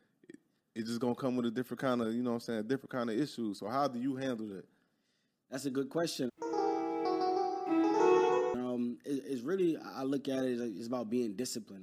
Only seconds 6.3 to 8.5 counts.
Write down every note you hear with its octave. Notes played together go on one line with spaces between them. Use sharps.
E4 A#4
G#4
G4
F#4
F#4
G4
E4
G#4
A4
F#4 A#4
A4
B4